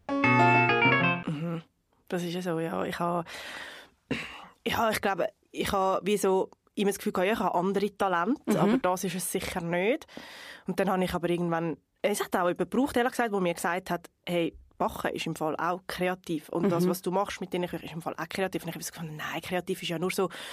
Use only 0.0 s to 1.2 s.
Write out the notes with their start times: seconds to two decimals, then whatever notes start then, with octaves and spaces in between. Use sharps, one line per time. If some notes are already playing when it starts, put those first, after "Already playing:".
0.09 C#4
0.24 B2 A4
0.39 F4
0.54 F4
0.69 A#3 G#4
0.82 C3 A#4
0.92 C#5
1.00 F3 C5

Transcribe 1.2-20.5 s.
Mhm. Das ist ja so, ja. Ich habe, ich, habe, ich glaube, ich habe wie so immer das Gefühl, ich habe andere Talente, mhm. aber das ist es sicher nicht. Und dann habe ich aber irgendwann, es hat auch jemand gebraucht, ehrlich gesagt, wo mir gesagt hat, hey, Backen ist im Fall auch kreativ. Und mhm. das, was du machst mit denen, ist im Fall auch kreativ. Und ich habe gefunden, nein, kreativ ist ja nur so